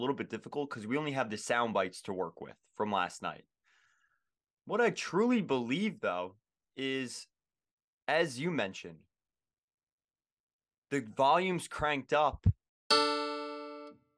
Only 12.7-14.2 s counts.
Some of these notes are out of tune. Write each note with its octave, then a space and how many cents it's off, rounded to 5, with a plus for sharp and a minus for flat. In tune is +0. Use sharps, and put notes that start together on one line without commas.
D4 +0 A4 +20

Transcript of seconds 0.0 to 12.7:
little bit difficult because we only have the sound bites to work with from last night. What I truly believe, though, is as you mentioned, the volume's cranked up